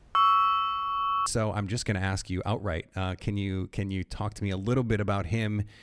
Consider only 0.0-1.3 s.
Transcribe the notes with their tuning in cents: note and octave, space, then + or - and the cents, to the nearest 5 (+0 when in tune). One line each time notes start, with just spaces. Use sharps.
C#6 +15 E6 +0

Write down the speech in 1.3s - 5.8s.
So I'm just going to ask you outright. Uh, can you can you talk to me a little bit about him,